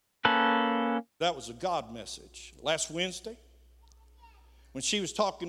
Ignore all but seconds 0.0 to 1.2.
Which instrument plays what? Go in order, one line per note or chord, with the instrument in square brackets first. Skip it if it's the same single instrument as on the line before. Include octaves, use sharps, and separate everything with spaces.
[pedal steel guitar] A#3 C#4 A4 B4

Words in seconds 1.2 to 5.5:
that was a God message. Last Wednesday, when she was talking